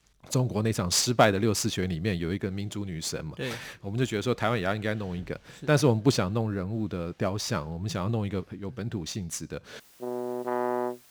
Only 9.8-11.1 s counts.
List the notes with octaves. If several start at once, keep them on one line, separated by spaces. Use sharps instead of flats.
B2
B2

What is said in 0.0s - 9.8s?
中国那场失败的六四学里面有一个民主女神嘛？对，我们就觉得说台湾也要应该弄一个，但是我们不想弄人物的雕像，我们想要弄一个有本土性质的。